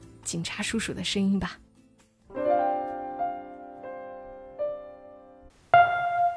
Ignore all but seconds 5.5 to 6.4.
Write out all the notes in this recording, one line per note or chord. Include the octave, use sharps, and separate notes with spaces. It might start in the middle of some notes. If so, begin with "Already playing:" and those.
F5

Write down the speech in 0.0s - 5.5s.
警察叔叔的声音吧。